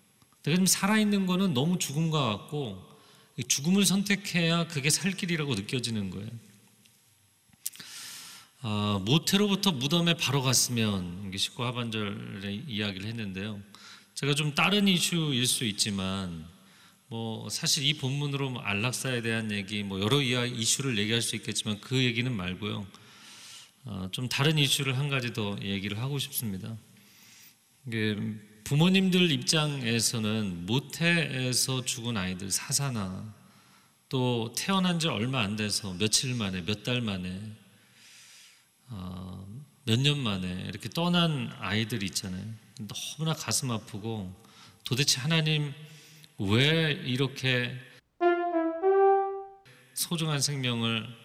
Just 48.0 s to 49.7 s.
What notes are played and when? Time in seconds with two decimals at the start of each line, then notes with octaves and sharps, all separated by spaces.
48.22 F4
48.52 E4
48.82 G4